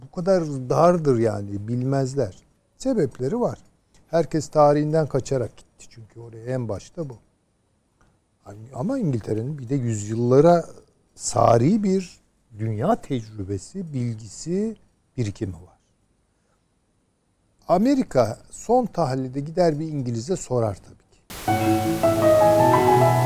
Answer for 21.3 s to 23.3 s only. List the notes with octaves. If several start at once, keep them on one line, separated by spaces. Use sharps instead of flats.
A2 F#5
A2
E3
A2 E5
A2 D#5
E3 G#5
B2 A5
B2 B5
G#5
B2 E5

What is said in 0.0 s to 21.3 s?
Bu kadar dardır yani bilmezler. Sebepleri var. Herkes tarihinden kaçarak gitti çünkü oraya en başta bu. Ama İngiltere'nin bir de yüzyıllara sari bir dünya tecrübesi, bilgisi, birikimi var. Amerika son tahlilde gider bir İngiliz'e sorar tabii ki.